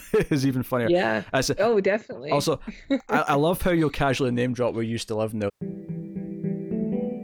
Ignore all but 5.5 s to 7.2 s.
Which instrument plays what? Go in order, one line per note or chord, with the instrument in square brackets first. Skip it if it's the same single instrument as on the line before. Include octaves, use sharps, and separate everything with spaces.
[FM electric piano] E3 G3
E3 G3
E3 G3
E3 G3
F#3 A3
G3 B3